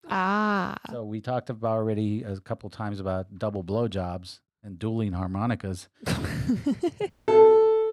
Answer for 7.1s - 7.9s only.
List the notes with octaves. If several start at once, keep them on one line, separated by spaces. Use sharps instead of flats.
A4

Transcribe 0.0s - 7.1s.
Ah. So we talked about already a couple times about double blowjobs and dueling harmonicas.